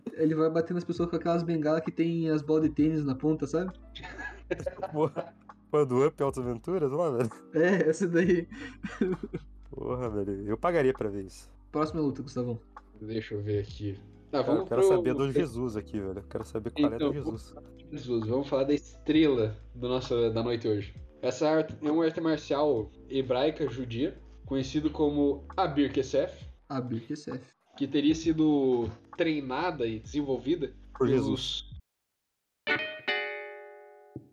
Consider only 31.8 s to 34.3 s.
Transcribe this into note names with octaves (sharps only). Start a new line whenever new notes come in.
D4 F#4 A4 D5
D#5
F#4 G#4 D5 F#5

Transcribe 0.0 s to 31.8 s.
Ele vai bater nas pessoas com aquelas bengalas que tem as bolas de tênis na ponta, sabe? Porra. Pô, do Up Altas Aventuras lá, velho. É, essa daí. Porra, velho. Eu pagaria pra ver isso. Próxima luta, Gustavão. Deixa eu ver aqui. Ah, Cara, vamos eu quero pro- saber do Jesus aqui, velho. Eu quero saber qual é Então, do Jesus. Jesus, vamos falar da estrela do nosso, da noite hoje. Essa arte é uma arte marcial hebraica judia, conhecido como Abir Kesef, Abir Kesef. que teria sido treinada e desenvolvida Por pelos- Jesus.